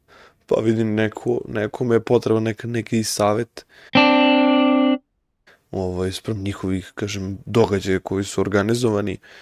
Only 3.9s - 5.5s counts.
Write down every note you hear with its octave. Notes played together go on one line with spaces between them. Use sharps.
C4 D4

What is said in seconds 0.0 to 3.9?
Pa vidim, neko, nekome je potreban neka, neki savet